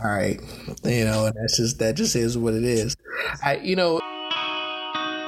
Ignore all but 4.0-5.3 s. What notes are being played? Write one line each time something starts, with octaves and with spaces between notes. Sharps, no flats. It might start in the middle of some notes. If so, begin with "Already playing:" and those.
Already playing: D#4 F#4
E4
D#4 F#4
D#4 F#4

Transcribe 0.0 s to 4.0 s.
right, you know, and that's just that just is what it is. I, you know,